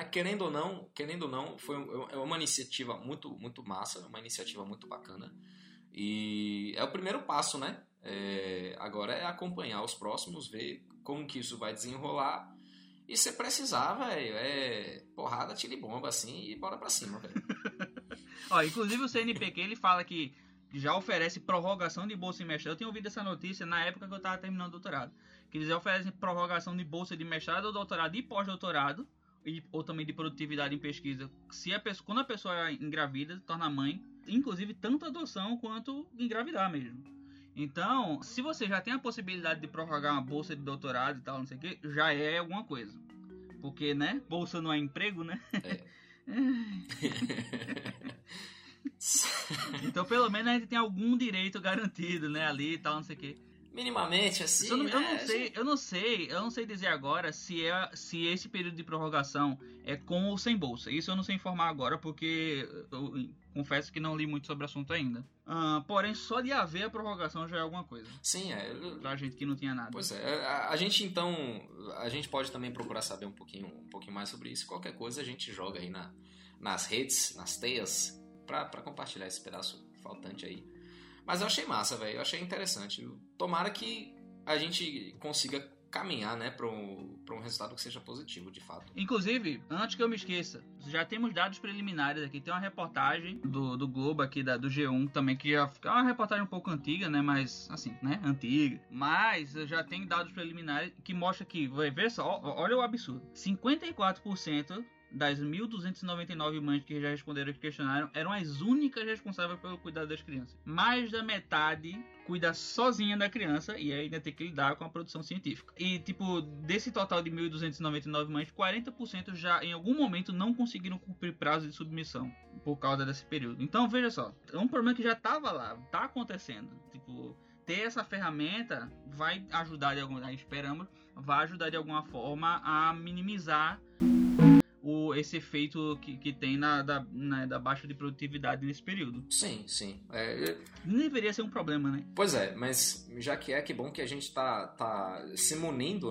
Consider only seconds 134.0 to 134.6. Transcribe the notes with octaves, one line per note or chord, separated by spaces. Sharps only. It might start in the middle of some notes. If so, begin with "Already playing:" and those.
Already playing: F#3 B3 E4
E3 A3 C#4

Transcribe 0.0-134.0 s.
Querendo ou não, querendo ou não, foi é uma iniciativa muito, muito massa, uma iniciativa muito bacana. E é o primeiro passo, né? É, agora é acompanhar os próximos, ver como que isso vai desenrolar. E se precisar, velho, é porrada, tira e bomba, assim, e bora pra cima, velho. Ó, inclusive o CNPq ele fala que já oferece prorrogação de bolsa de mestrado. Eu tinha ouvido essa notícia na época que eu estava terminando o doutorado. Que eles oferecem prorrogação de bolsa de mestrado ou doutorado e pós-doutorado, ou também de produtividade em pesquisa. Se a pessoa, quando a pessoa é engravida, torna mãe, inclusive tanto adoção quanto engravidar mesmo. Então, se você já tem a possibilidade de prorrogar uma bolsa de doutorado e tal, não sei o que, já é alguma coisa. Porque, né? Bolsa não é emprego, né? É. então, pelo menos a gente tem algum direito garantido, né? Ali e tal, não sei o quê. Minimamente, assim. Eu não, eu não né? sei, eu não sei, eu não sei dizer agora se é se esse período de prorrogação é com ou sem bolsa. Isso eu não sei informar agora, porque eu, eu confesso que não li muito sobre o assunto ainda. Uh, porém, só de haver a prorrogação já é alguma coisa. Sim, é. Pra gente que não tinha nada. Pois é. A, a, gente então. A gente pode também procurar saber um pouquinho, um pouquinho mais sobre isso. Qualquer coisa a gente joga aí na, nas redes, nas teias, pra, pra compartilhar esse pedaço faltante aí. Mas eu achei massa, velho. Eu achei interessante. Tomara que a gente consiga caminhar, né, para um, um resultado que seja positivo, de fato. Inclusive, antes que eu me esqueça, já temos dados preliminares aqui. Tem uma reportagem do, do Globo aqui, da, do G1 também, que é uma reportagem um pouco antiga, né, mas, assim, né, antiga. Mas já tem dados preliminares que mostra que, vai ver só, olha o absurdo. 54% das 1.299 mães que já responderam que questionário eram as únicas responsáveis pelo cuidado das crianças. Mais da metade cuida sozinha da criança e ainda tem que lidar com a produção científica. E, tipo, desse total de 1.299 mães, 40% já em algum momento não conseguiram cumprir prazo de submissão por causa desse período. Então, veja só, é um problema que já estava lá, está acontecendo. Tipo, ter essa ferramenta vai ajudar de alguma esperamos, vai ajudar de alguma forma a minimizar